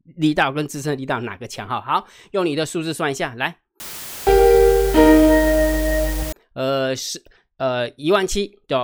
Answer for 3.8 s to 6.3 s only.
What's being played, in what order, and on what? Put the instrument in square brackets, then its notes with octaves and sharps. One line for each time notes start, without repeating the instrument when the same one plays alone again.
[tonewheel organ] G1 [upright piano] G4 [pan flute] A#4
[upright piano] D#4 A#4 [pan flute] D#5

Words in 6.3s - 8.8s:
呃，是。呃，一万七对吧？